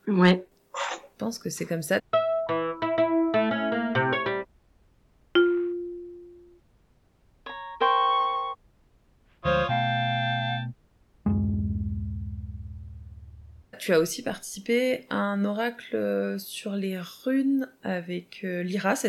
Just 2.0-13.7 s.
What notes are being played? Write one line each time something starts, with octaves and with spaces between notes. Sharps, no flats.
E5
E3
E4
E4
A3
C#4
A#3
C3
C#5
G3
F4
C#5 A#5
A#4 C5 G5 C#6
D2 F3 G#3 F4 C5 C#5 D#6
B2 A3 F5 G5 A5
D1 G#1 F#2 G#3